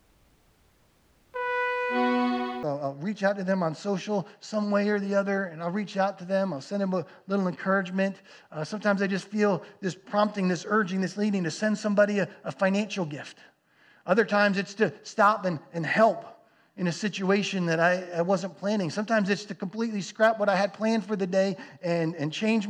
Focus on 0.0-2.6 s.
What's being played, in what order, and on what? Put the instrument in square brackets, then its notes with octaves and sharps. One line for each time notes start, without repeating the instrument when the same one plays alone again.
[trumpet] B4
[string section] B3 F#4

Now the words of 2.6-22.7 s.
I'll, I'll, reach out to them on social some way or the other, and I'll reach out to them. I'll send them a little encouragement. Uh, sometimes I just feel this prompting, this urging, this leading to send somebody a, a financial gift. Other times it's to stop and, and help in a situation that I, I wasn't planning. Sometimes it's to completely scrap what I had planned for the day and, and change